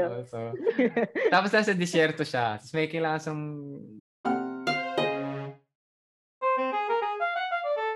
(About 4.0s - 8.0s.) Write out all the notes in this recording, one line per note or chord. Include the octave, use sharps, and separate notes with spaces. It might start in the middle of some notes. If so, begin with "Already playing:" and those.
C3 F#5 F6
C5 F5
C#3 G#4 D#5
C5
C4
G#4
A#4
G#4
F5
F#5
F5
D5
A4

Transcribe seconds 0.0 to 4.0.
Oh, so, tapos nasa disyerto siya. Tapos may kailangan sang,